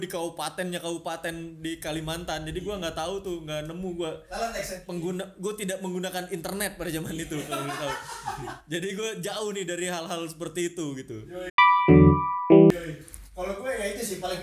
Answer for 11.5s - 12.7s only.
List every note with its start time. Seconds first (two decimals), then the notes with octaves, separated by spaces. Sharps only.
11.58 B5 D6
11.88 E2 D3 F#3
12.50 E3 G3